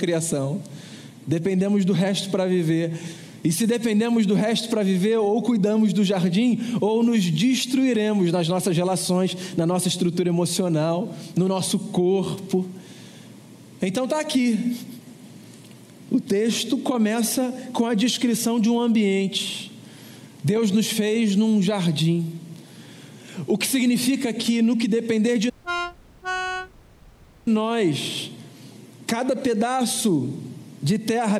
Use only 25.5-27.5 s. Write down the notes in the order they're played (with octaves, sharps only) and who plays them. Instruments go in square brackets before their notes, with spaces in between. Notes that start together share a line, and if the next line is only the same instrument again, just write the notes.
[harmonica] F4
F#4